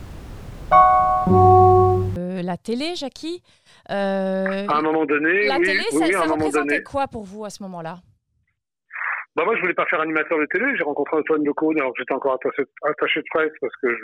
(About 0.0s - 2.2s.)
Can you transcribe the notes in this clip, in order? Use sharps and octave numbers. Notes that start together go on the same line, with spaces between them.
D#5 F#5 C#6
G2 F#3 F#4